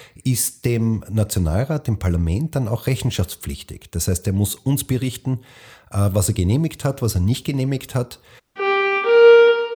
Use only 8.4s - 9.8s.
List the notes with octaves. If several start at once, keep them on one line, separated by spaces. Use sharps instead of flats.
G4
A#4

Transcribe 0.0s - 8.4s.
ist dem Nationalrat, dem Parlament dann auch rechenschaftspflichtig. Das heißt, er muss uns berichten, äh, was er genehmigt hat, was er nicht genehmigt hat